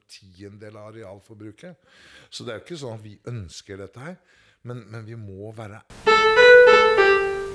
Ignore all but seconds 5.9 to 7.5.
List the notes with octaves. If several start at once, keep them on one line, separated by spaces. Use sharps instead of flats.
A4
B4
A4
G4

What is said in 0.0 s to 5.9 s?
tiendedel av arealforbruket. Så det er jo ikke sånn at vi ønsker dette her. Men, men vi må være